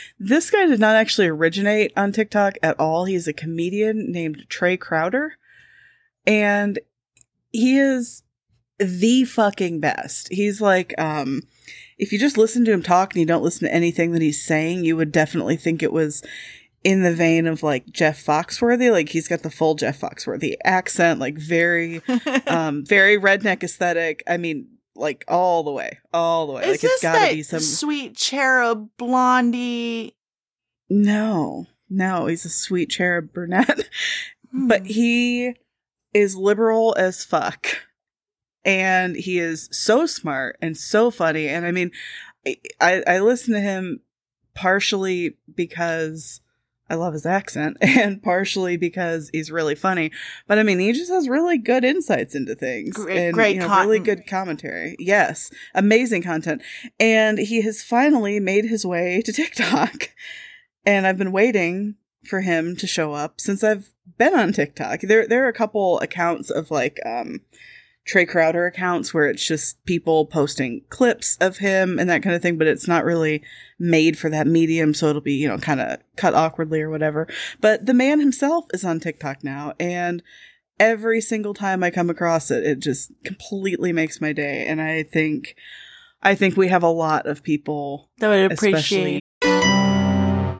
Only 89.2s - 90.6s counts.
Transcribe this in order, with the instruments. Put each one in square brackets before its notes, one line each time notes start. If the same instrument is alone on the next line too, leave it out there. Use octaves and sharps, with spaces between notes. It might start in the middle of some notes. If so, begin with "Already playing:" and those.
[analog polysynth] F#3 D4 F#6 [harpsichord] B4
[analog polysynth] F#2 C3 [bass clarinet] G3 [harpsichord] B5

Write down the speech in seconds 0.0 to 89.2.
This guy did not actually originate on TikTok at all. He's a comedian named Trae Crowder, and he is the fucking best. He's like, um, if you just listen to him talk and you don't listen to anything that he's saying, you would definitely think it was in the vein of like Jeff Foxworthy. Like he's got the full Jeff Foxworthy accent, like very, um, very redneck aesthetic. I mean, like all the way, all the way. Is like this it's gotta that be some. sweet cherub blondie? No, no, he's a sweet cherub brunette, but Hmm. he is liberal as fuck. And he is so smart and so funny. And I mean, I, I listen to him partially because I love his accent and partially because he's really funny. But I mean, he just has really good insights into things Great- and great you know, really good commentary. Yes, amazing content. And he has finally made his way to TikTok. And I've been waiting for him to show up since I've been on TikTok. There there are a couple accounts of like um Trae Crowder accounts where it's just people posting clips of him and that kind of thing, but it's not really made for that medium, so it'll be, you know, kind of cut awkwardly or whatever. But the man himself is on TikTok now, and every single time I come across it, it just completely makes my day. And I think, I think we have a lot of people that would appreciate.